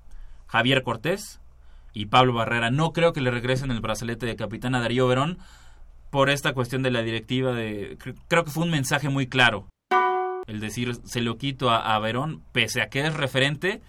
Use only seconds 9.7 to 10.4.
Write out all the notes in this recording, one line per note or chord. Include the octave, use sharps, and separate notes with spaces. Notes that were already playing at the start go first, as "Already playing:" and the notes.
F#4 F#5 B5 D6